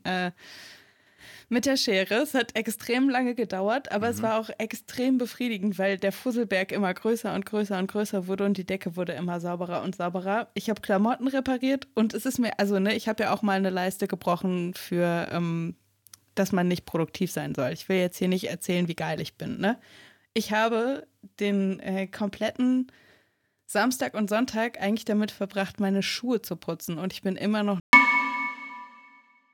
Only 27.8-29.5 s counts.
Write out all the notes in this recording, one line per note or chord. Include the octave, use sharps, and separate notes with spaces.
B5 D6 A6 C#7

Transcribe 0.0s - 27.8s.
Äh, mit der Schere. Es hat extrem lange gedauert, aber mhm. es war auch extrem befriedigend, weil der Fusselberg immer größer und größer und größer wurde und die Decke wurde immer sauberer und sauberer. Ich habe Klamotten repariert und es ist mir, also ne, ich habe ja auch mal eine Leiste gebrochen für, ähm, dass man nicht produktiv sein soll. Ich will jetzt hier nicht erzählen, wie geil ich bin, ne? Ich habe den äh, kompletten Samstag und Sonntag eigentlich damit verbracht, meine Schuhe zu putzen und ich bin immer noch